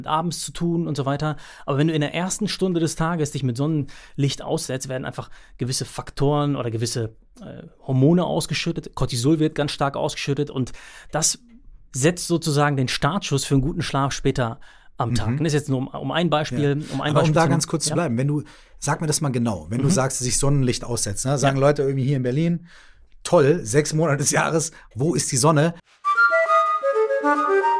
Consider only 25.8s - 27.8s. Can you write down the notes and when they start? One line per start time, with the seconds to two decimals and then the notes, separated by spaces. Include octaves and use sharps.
26.05 D6
26.16 F6
26.31 E5
26.47 D#6
26.67 D#6
26.83 C#5
26.94 A4
27.08 C#5
27.22 D4
27.36 D#6
27.48 G4
27.62 A#5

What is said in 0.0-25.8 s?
mit abends zu tun und so weiter. Aber wenn du in der ersten Stunde des Tages dich mit Sonnenlicht aussetzt, werden einfach gewisse Faktoren oder gewisse äh, Hormone ausgeschüttet. Cortisol wird ganz stark ausgeschüttet und das setzt sozusagen den Startschuss für einen guten Schlaf später am Tag. Das ist jetzt nur um, um ein Beispiel, um ein Aber Beispiel um da zu- ganz kurz zu ja. bleiben, wenn du, sag mir das mal genau, wenn du sagst, sich Sonnenlicht aussetzen, ne? sagen Ja. Leute irgendwie hier in Berlin, toll, sechs Monate des Jahres, wo ist die Sonne?